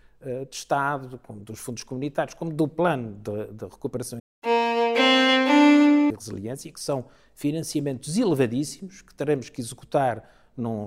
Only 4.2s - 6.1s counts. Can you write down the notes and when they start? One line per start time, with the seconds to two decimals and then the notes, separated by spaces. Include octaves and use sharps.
4.45 A#3
4.96 C4
5.46 D4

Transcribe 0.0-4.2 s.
eh, de Estado, como dos fundos comunitários, como do plano de, de, recuperação